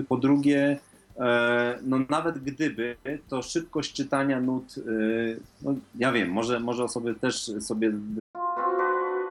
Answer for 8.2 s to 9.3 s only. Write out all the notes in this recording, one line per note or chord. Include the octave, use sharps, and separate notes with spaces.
F4
C4 F4 F#4 B4
D4 F#4 B4 C5